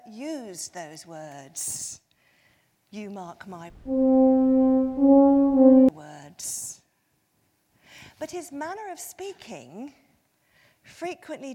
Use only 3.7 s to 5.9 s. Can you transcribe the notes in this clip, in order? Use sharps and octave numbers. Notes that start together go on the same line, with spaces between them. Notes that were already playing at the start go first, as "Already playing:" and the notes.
C4
C#4
C4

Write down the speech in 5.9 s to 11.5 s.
words. But his manner of speaking frequently